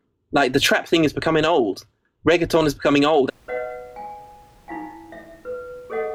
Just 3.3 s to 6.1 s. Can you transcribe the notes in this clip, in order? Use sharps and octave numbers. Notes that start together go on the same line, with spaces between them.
B4 C#5 D#5 F#5
G#5
D#4 E4 F5 G#5
E5
B4
G#4 A4 C#5 D#5 F#5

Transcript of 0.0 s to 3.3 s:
Like the trap thing is becoming old. Reggaeton is becoming old.